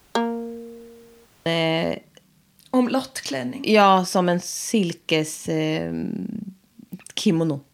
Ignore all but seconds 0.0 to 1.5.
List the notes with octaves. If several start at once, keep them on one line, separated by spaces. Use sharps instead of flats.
A#3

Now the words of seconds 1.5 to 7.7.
Eh, Omlottklänning. ja, som en silkes eh, kimono.